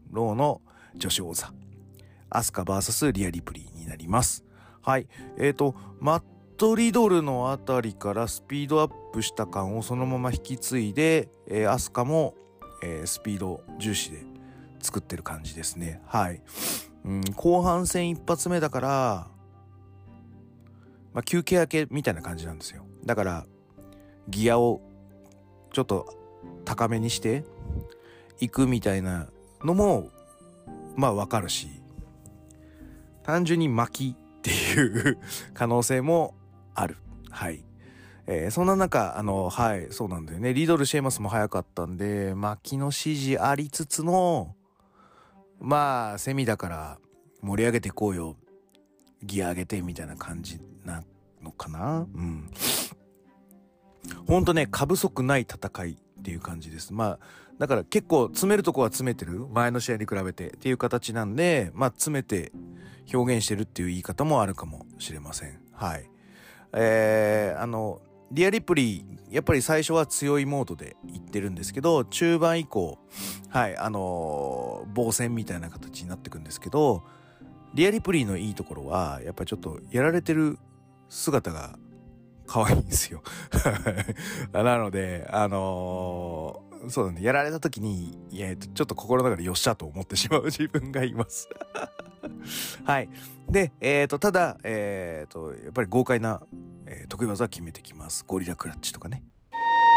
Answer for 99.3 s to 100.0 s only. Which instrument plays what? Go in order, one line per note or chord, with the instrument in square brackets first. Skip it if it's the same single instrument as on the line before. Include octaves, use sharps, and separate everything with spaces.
[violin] A#5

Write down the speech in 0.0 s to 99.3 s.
ローの女子王座。アスカ VS リアリプリーになります。はい。えっ、ー、と、マットリドルのあたりからスピードアップした感をそのまま引き継いで、えー、アスカも、えー、スピード重視で作ってる感じですね。はい。うん、後半戦一発目だから、まあ、休憩明けみたいな感じなんですよ。だから、ギアをちょっと高めにしていくみたいなのも、まあわかるし、単純に巻きっていう可能性もある。はい。えー、そんな中、あの、はい、そうなんだよね。リドル・シェーマスも早かったんで、巻きの指示ありつつの、まあ、セミだから盛り上げていこうよ。ギア上げてみたいな感じなのかな？うん。ほんとね、過不足ない戦いっていう感じです。まあ、だから結構詰めるとこは詰めてる。前の試合に比べてっていう形なんで、まあ詰めて表現してるっていう言い方もあるかもしれません。はい。えー、あの、リアリプリー、やっぱり最初は強いモードで行ってるんですけど、中盤以降、はい、あのー、防戦みたいな形になってくんですけど、リアリプリーのいいところは、やっぱりちょっとやられてる姿が可愛いんですよなので、あのー、そうなんで、やられた時に、いや、ちょっと心の中でよっしゃと思ってしまう自分がいますはい。で、えっ、ー、と、ただ、えっ、ー、と、やっぱり豪快な、え、得意技は決めてきます。ゴリラクラッチとかね。